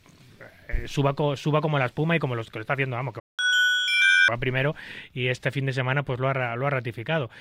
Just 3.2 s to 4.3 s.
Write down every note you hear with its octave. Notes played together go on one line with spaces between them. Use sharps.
F#6
G7
D7
G6